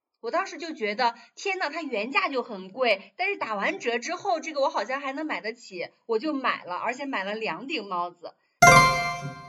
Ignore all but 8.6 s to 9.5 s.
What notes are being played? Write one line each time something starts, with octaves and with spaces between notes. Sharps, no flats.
C5 F5 C6 D6